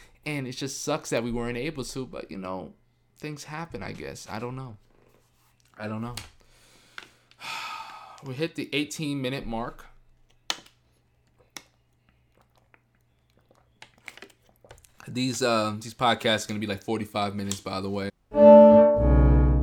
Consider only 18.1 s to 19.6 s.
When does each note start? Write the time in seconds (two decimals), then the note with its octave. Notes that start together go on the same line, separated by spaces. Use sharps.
18.34 A3 D4
18.96 B1 C#3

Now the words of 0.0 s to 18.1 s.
and it just sucks that we weren't able to but you know things happen i guess. I don't know. I don't know. We hit the 18 minute mark. These uh these podcasts are gonna be like 45 minutes by the way.